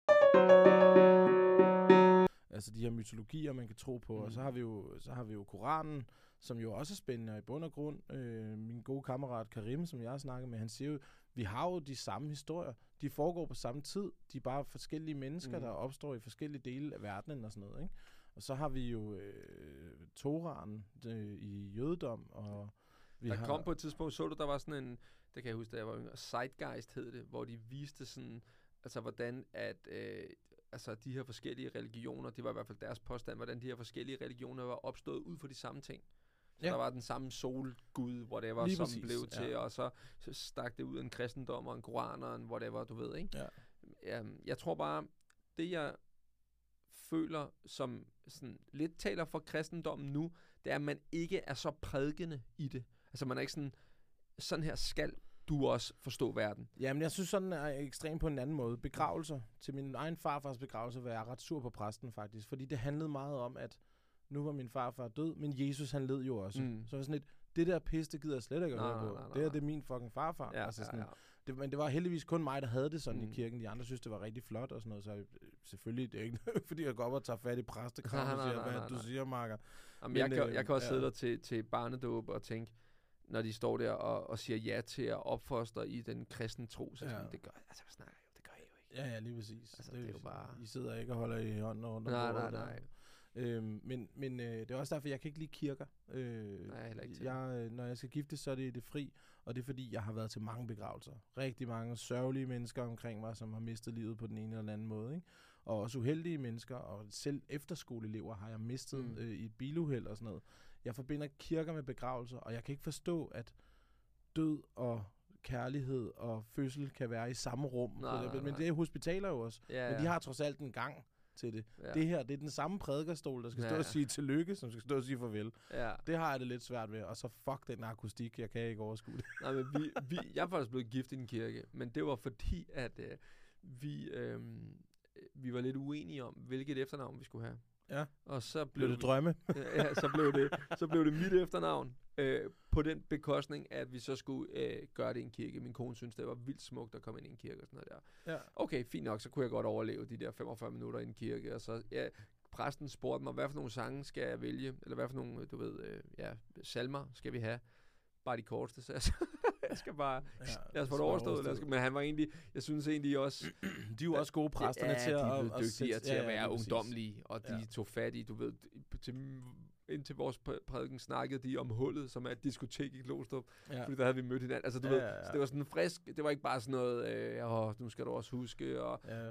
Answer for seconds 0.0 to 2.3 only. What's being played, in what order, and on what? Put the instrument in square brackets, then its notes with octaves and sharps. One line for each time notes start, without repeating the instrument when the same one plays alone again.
[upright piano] D5
C#5
F#3 C5
C#5
F#3 D5
C#5
F#3
F#3
F#3
F#3